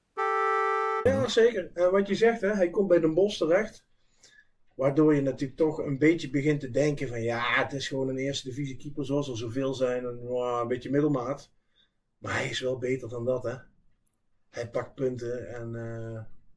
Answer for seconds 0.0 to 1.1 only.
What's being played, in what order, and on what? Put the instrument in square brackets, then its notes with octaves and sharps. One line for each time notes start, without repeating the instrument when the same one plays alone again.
[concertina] G4 A4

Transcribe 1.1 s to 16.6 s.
Ja, zeker. Uh, wat je zegt, hè, hij komt bij Den Bosch terecht. Waardoor je natuurlijk toch een beetje begint te denken van... Ja, het is gewoon een eerste divisie keeper zoals er zoveel zijn. En, een beetje middelmaat. Maar hij is wel beter dan dat, hè. Hij pakt punten en...